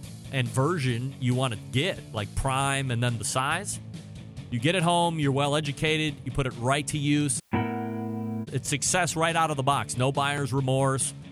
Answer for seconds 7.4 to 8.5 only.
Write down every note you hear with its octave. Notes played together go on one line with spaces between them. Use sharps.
A2 B3 E4 A#4 F#5 G5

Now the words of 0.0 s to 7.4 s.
and version you want to get, like Prime and then the size, you get it home, you're well educated, you put it right to use.